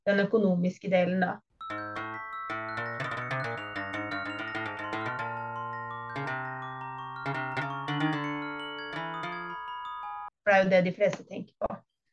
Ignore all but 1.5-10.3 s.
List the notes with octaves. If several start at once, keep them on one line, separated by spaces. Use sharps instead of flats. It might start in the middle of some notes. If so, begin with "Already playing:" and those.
E6
G#2
G6
A2 C#6
B6
E6
A2 C#7
F#6
A#2
A#6
C3
B2 D#6
A#2
B2 C#7
C3
A#2 F#6
G#2 F7
G2 A#6
G#2 C#7
G2 F6
G#2 F7
A2
A#6
A2
G#2 A5
G#2
C6
A2
B2 F6
A#2 A5
A5
C6
A#6
D6
G6
C#3
C3 A#5
A#6
D6
A#5
C#6
F6
C#3
C3 A#5
C3 A#5
C#3
C#6
D3 F#7
D#3
G#6
D3
C#7
F6
F#7
G#6
F3
E3 B5
D#6
F3
G#6
B5
B5
D#6
G#5